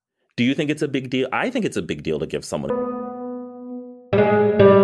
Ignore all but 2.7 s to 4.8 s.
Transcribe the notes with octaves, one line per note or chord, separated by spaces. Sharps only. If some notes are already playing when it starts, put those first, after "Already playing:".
Already playing: B3
G3
G#3
G3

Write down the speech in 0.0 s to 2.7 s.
Do you think it's a big deal? I think it's a big deal to give someone.